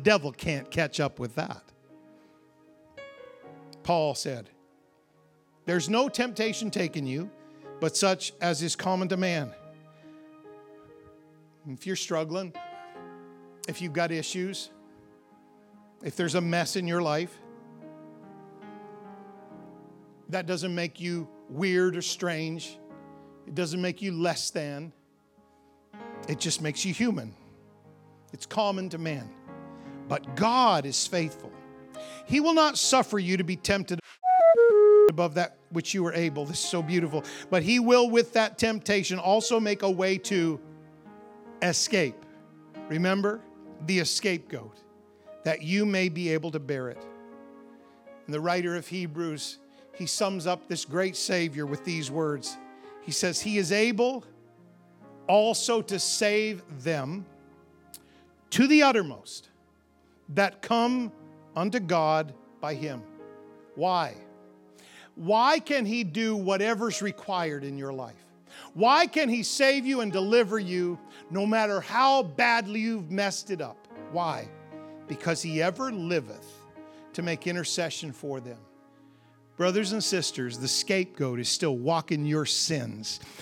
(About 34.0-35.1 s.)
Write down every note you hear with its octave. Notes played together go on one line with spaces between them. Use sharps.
F#5
E5
A#4
G#4